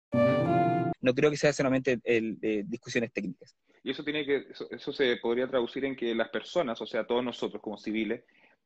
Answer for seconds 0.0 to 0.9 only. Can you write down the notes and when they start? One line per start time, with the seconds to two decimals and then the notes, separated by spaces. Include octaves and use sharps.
0.14 B2 D5
0.23 C3
0.31 D3
0.40 E3
0.48 F3 F4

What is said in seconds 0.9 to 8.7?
No creo que sea solamente el, discusiones técnicas. Y eso tiene que, eso, se podría traducir en que las personas, o sea, todos nosotros como civiles,